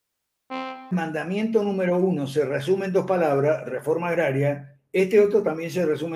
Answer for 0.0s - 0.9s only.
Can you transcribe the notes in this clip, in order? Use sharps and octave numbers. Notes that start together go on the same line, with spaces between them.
C4